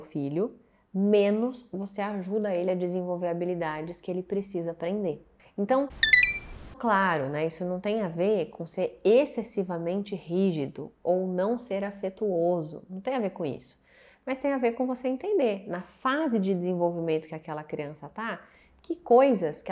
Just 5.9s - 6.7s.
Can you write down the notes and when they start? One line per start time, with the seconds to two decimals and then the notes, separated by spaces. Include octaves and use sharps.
6.03 A6
6.13 B6
6.23 D7